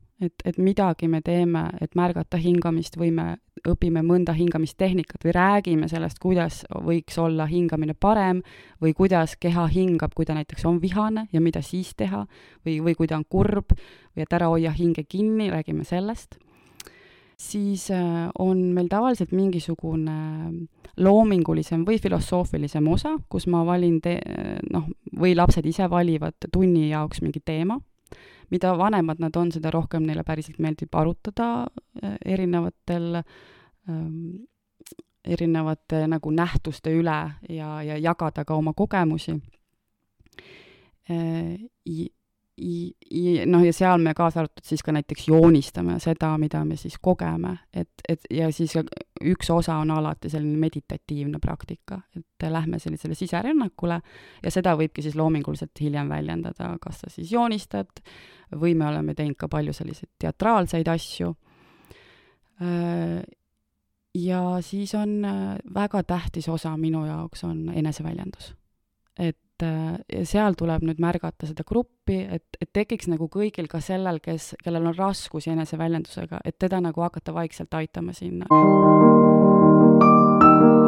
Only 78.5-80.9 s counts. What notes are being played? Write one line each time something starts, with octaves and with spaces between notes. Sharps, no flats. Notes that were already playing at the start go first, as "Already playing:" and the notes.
Already playing: D#3 C6
G3
D#3
A#3
D#3
G3
D#3
A#3
D#3 D6
G3
D#3 E6
A#3